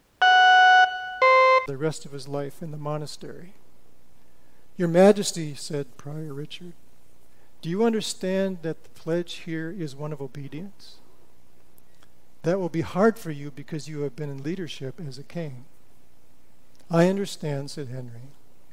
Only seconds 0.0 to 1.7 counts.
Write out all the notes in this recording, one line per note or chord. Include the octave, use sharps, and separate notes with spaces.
F#5
C5